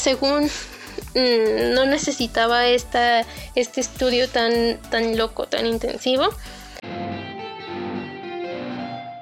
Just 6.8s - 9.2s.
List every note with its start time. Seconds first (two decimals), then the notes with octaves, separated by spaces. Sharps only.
6.83 G2 E3 A3 C4 F4
7.11 G4
7.39 A4
7.60 G4
7.68 G2 D3 G3 B3 D4 F4
7.95 G4
8.23 F4
8.44 C5
8.51 B2 B3 D4 D5
8.71 G5
8.79 F5